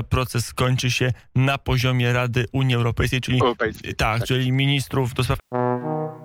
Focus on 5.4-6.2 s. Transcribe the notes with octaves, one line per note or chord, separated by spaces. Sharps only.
B2
D#3